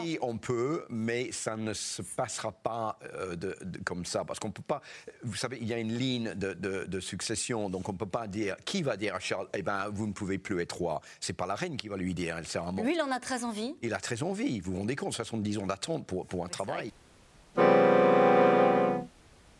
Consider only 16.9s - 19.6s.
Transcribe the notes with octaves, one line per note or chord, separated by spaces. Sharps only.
C#3 F3 G3 B3 C4